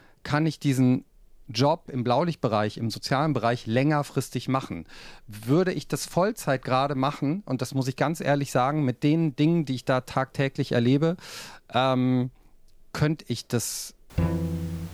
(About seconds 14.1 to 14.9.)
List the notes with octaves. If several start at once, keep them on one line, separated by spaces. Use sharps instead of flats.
F2 E3